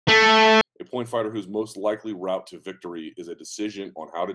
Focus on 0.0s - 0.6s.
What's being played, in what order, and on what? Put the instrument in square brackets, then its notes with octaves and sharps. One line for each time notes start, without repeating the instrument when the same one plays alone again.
[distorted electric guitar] A3